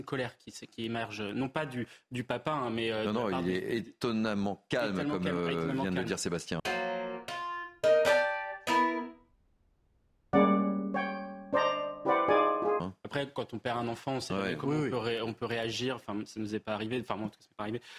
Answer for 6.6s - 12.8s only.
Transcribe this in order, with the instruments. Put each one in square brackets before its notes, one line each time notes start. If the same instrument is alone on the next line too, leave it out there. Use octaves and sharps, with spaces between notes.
[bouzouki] F3 F#3 A#3
F4
A#3 D#4 A#4
D4 G4 D5 A5
B3 E4 A#4
[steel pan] G3 G#3 A#3 C#4 D5 F#5
C#5 G5
D4 C5 D5 D#5 A#5
E4 G4 B4 C5 D5 F#5
D#4 F4 G#4 D5 G#5
F4 G#4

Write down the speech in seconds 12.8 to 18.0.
Hein. Après, quand on perd un enfant, on sait comment on, peut on, peut réagir. Enfin, ça ne nous est pas arrivé. Enfin, moi, ça pas arrivé.